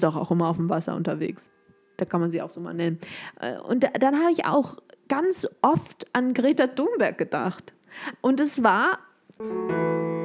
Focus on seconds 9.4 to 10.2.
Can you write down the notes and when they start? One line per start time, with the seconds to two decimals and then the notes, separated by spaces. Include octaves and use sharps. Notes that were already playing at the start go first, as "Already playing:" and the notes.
Already playing: A3
9.50 F#3
9.69 E3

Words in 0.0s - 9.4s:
doch auch immer auf dem Wasser unterwegs. Da kann man sie auch so mal nennen. Äh, und dann habe ich auch ganz oft an Greta Thunberg gedacht. Und es war,